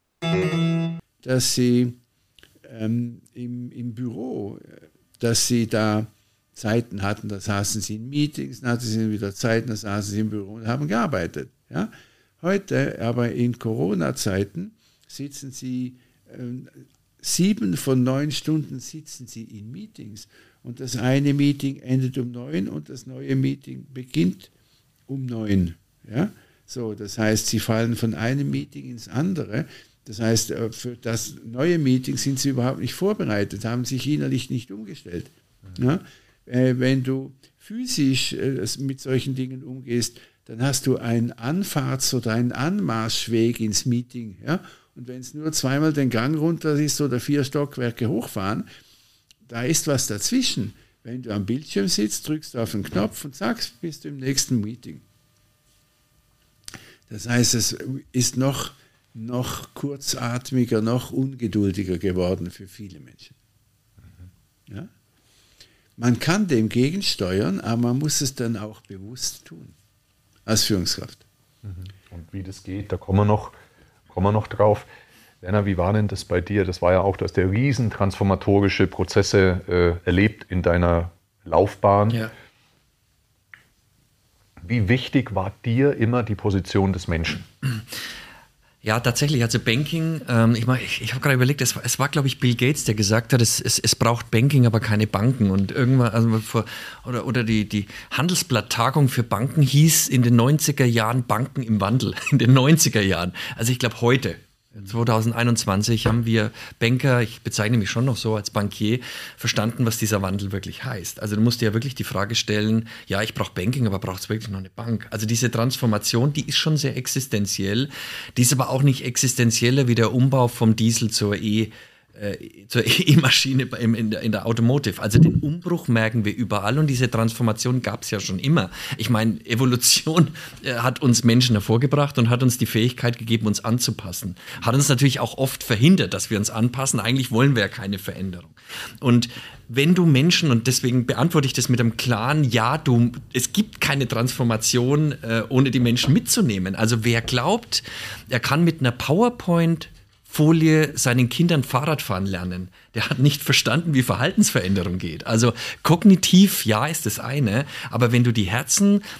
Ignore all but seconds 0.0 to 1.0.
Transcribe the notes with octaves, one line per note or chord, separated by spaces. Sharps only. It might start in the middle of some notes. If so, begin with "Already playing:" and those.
E3
F#2
D#3
E3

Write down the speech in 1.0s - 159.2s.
dass sie ähm, im, im Büro, dass sie da Zeiten hatten, da saßen sie in Meetings, dann hatten sie wieder Zeiten, da saßen sie im Büro und haben gearbeitet. Ja? Heute aber in Corona-Zeiten sitzen sie, äh, sieben von neun Stunden sitzen sie in Meetings. Und das eine Meeting endet um neun und das neue Meeting beginnt um neun. Ja? So, das heißt, sie fallen von einem Meeting ins andere. Das heißt, äh, für das neue Meeting sind sie überhaupt nicht vorbereitet, haben sich innerlich nicht umgestellt. Ja? Äh, wenn du physisch äh, mit solchen Dingen umgehst, dann hast du einen Anfahrts- oder einen Anmarschweg ins Meeting. Ja? Und wenn es nur zweimal den Gang runter ist oder vier Stockwerke hochfahren, da ist was dazwischen. Wenn du am Bildschirm sitzt, drückst du auf den Knopf und sagst, bist du im nächsten Meeting. Das heißt, es ist noch, noch kurzatmiger, noch ungeduldiger geworden für viele Menschen. Ja? Man kann dem gegensteuern, aber man muss es dann auch bewusst tun, als Führungskraft. Mhm. Und wie das geht, da kommen wir noch, kommen wir noch drauf. Werner, wie war denn das bei dir? Das war ja auch, du hast ja riesen transformatorische Prozesse äh, erlebt in deiner Laufbahn. Ja. Wie wichtig war dir immer die Position des Menschen? Ja, tatsächlich. Also Banking, ähm, ich, ich, ich habe gerade überlegt, es, es war, glaube ich, Bill Gates, der gesagt hat, es, es, es braucht Banking, aber keine Banken. Und irgendwann, also vor, oder, oder die, die Handelsblatt-Tagung für Banken hieß in den 90er Jahren Banken im Wandel. In den 90er Jahren. Also ich glaube heute 2021 haben wir Banker, ich bezeichne mich schon noch so als Bankier, verstanden, was dieser Wandel wirklich heißt. Also du musst dir ja wirklich die Frage stellen, ja, ich brauche Banking, aber braucht es wirklich noch eine Bank? Also diese Transformation, die ist schon sehr existenziell, die ist aber auch nicht existenzieller wie der Umbau vom Diesel zur E- äh, zur E-Maschine in der, in der Automotive. Also den Umbruch merken wir überall und diese Transformation gab es ja schon immer. Ich meine, Evolution äh, hat uns Menschen hervorgebracht und hat uns die Fähigkeit gegeben, uns anzupassen. Hat uns natürlich auch oft verhindert, dass wir uns anpassen. Eigentlich wollen wir ja keine Veränderung. Und wenn du Menschen, und deswegen beantworte ich das mit einem klaren Ja, du, es gibt keine Transformation, äh, ohne die Menschen mitzunehmen. Also wer glaubt, er kann mit einer PowerPoint Folie seinen Kindern Fahrradfahren lernen. Der hat nicht verstanden, wie Verhaltensveränderung geht. Also kognitiv, ja, ist das eine, aber wenn du die Herzen